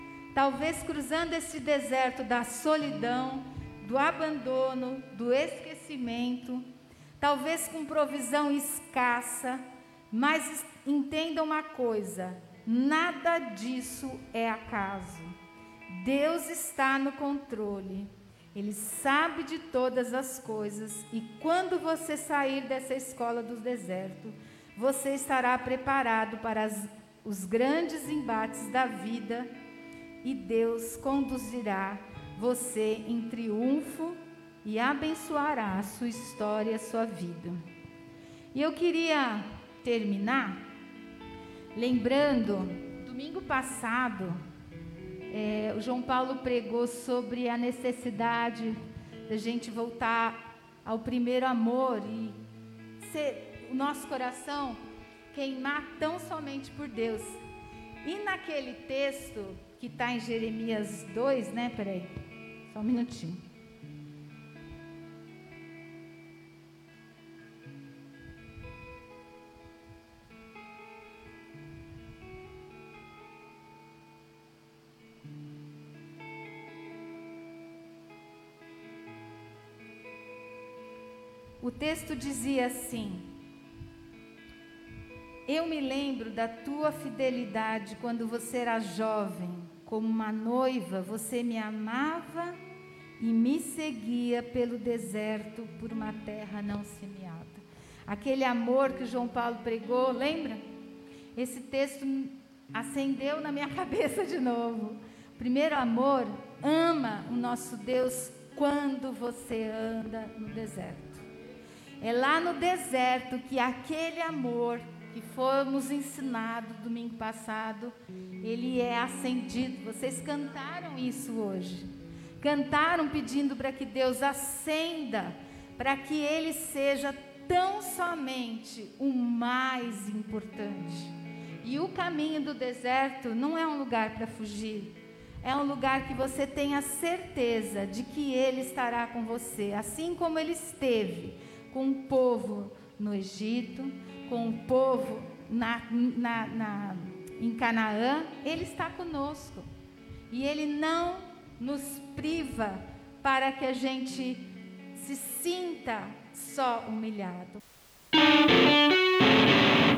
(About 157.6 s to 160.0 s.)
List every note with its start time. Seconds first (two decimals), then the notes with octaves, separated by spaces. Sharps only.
158.14 D4 D#4
158.49 C4 F4 A4 A#4
158.66 D4
158.91 F#4
159.20 A3 C4 C#4 F#4 G#4 A4
159.47 D3 A3 B3 C#4 D4 G4